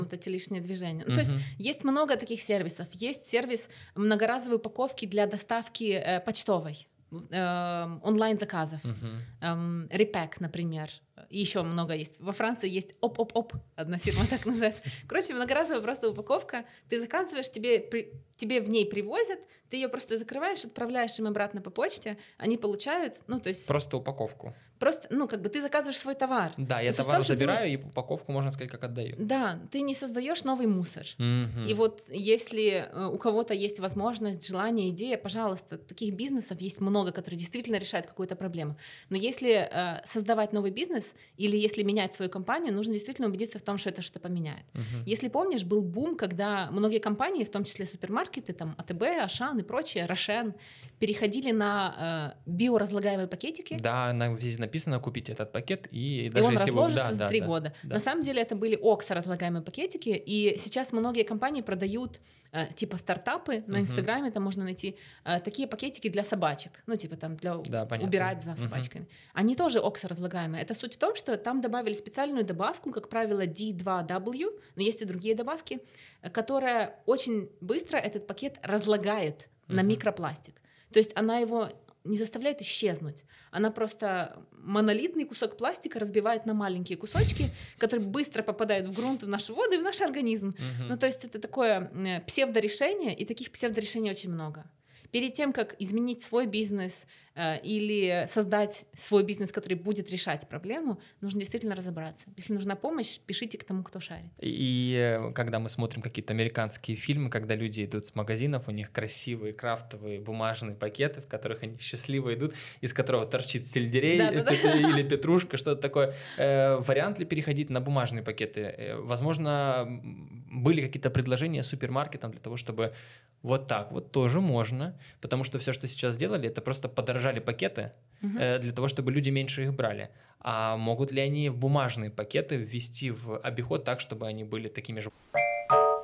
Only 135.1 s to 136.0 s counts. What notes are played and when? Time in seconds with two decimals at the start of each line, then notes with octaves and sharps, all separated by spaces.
135.34 D5 F5 C7 D7
135.70 A4 D5 E5 F#5 A#5 D#6